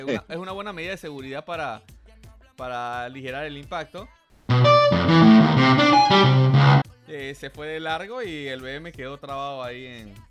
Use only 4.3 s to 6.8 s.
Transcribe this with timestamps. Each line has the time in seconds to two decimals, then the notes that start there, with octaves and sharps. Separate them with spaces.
4.50 B2
4.65 D5
4.92 F2
5.08 E3
5.22 A2
5.40 D#2
5.57 C3
5.78 D4
5.93 G#5
6.10 G3
6.24 C3
6.54 C#2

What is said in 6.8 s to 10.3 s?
Eh, se fue de largo y el BM quedó trabado ahí en,